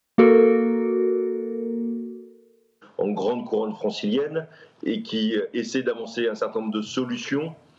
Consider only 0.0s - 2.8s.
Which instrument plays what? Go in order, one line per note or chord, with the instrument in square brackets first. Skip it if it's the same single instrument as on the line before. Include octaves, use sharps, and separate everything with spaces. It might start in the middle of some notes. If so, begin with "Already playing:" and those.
[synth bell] A#3 F#4 A4 A#4